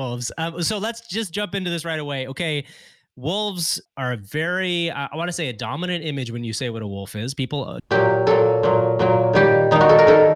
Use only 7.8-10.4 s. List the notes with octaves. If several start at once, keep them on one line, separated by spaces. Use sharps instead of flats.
A#2 F#3 A#3 G4
A#2 F#3 A#3 A4
A#2 F#3 A#3
A#2 F#3 A#3
D#3 G3 A#3 G4
D#3 G3 A#3 D#4
F#4
A4
A#4
D#3 G3 A#3 A4